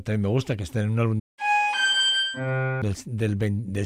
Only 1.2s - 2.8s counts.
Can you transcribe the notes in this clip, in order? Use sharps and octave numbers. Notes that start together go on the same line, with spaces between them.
G#5
G6
C3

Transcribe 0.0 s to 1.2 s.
también me gusta, que está en un álbum